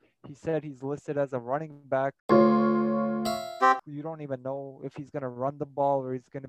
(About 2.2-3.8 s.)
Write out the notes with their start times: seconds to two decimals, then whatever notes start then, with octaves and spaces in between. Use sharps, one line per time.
2.30 D2 F4 C#5 C6
3.25 E5 F5
3.62 C4 G4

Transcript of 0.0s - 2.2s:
he said he's listed as a running back.